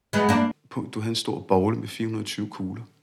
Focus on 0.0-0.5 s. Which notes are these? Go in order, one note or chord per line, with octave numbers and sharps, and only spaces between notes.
G#3 B3
A#3 D4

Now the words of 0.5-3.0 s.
på, du har en stor bogle med 420 kugler,